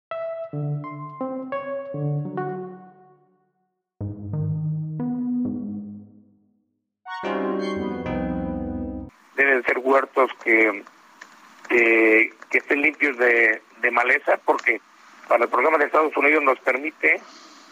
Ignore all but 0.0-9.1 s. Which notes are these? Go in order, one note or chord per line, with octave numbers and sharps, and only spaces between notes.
E5
D3
C6
C4
C#5
D3
F#3
F#4
G#2
D#3
B3
G#2
F#5 A#5 C#6
G3 C4 C#4 D#4 F4 F#4
C#6 G6 C7
F2 B3
C2 C4 D#4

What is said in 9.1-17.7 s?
deben ser huertos que, que, estén limpios de, de maleza, porque para el programa de Estados Unidos nos permite